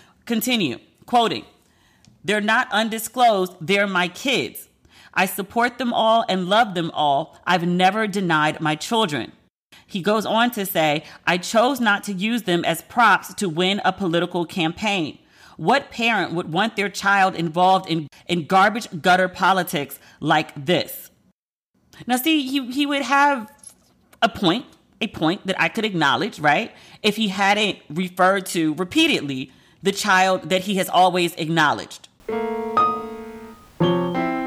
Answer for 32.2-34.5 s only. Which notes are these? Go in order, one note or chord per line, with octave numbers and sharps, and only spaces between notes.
A3 A#3
D#6
C3 F3 C#5 G7
C4 E4 E5